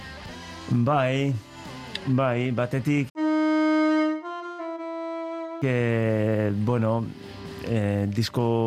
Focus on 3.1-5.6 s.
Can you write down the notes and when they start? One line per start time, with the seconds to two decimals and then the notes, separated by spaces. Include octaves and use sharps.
3.17 D#4
4.23 F4
4.41 F4
4.59 E4
4.77 E4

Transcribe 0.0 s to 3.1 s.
Bai, bai, batetik,